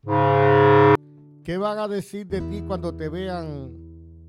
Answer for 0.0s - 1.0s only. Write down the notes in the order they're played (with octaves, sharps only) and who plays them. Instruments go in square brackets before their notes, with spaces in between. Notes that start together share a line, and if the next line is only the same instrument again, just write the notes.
[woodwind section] G#2 C#3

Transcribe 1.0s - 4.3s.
¿qué van a decir de ti cuando te vean